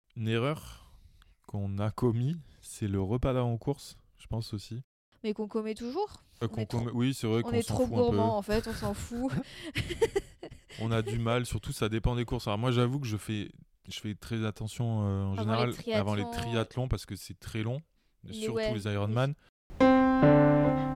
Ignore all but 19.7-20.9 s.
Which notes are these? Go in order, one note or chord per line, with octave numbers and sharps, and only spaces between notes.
C4
D3 D4
C4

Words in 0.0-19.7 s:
Une erreur qu'on a commis, c'est le repas d'avant-course, je pense aussi. Mais qu'on commet toujours euh, Oui, c'est vrai qu'on est trop gourmand en fait, on s'en fout. on a du mal, surtout ça dépend des courses. Alors moi j'avoue que je fais, je fais très attention euh, en général avant les triathlons parce que c'est très long, surtout les Ironman.